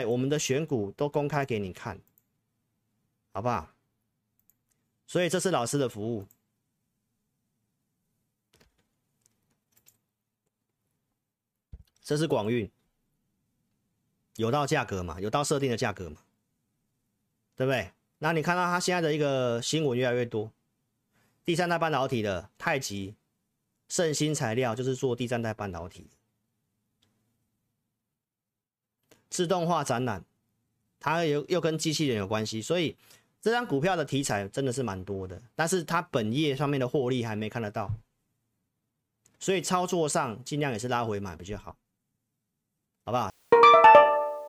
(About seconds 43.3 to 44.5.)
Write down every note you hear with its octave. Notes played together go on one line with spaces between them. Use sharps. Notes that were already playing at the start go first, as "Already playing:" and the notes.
A#4
D6
E5
A5
D5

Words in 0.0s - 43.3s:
我们的选股都公开给你看，好不好？所以这是老师的服务，这是广运。有到价格嘛？有到设定的价格嘛？对不对？那你看到它现在的一个新闻越来越多，第三代半导体的太极、圣新材料就是做第三代半导体，自动化展览，它又又跟机器人有关系，所以这张股票的题材真的是蛮多的，但是它本业上面的获利还没看得到，所以操作上尽量也是拉回买比较好。好不好？